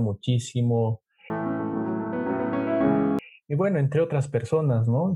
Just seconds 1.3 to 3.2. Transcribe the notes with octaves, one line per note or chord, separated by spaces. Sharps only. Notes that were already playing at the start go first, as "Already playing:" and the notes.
Already playing: A2 E3 A3
C#4
A3
A2 F#3 A3
F#3
A3
B3
A2 F#3 C#4
B3
C#4
E4
C#2 C#3 E3 C#4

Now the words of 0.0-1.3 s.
muchísimo.